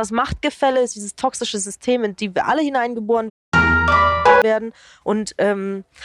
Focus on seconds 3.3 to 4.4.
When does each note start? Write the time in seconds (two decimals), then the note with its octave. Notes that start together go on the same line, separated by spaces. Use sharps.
3.53 E2 A#4 A#5 F6
3.88 D5 B5
4.25 B4 C#5 G#5